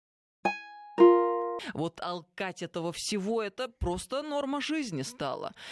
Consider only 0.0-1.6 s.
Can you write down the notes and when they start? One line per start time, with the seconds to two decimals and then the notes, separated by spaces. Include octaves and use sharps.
0.45 G#5
0.98 F4 A#4